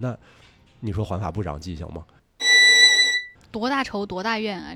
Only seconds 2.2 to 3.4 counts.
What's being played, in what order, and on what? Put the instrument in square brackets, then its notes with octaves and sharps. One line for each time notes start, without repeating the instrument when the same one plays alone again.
[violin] B6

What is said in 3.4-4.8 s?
多大仇多大怨啊！